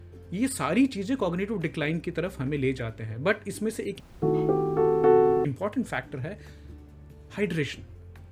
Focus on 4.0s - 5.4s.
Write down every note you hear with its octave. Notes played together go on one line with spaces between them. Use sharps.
D#3 A3 E4 F#4 A4
G4
F#4 A4
F#4 A4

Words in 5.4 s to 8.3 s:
इंपॉर्टेंट फैक्टर है हाइड्रेशन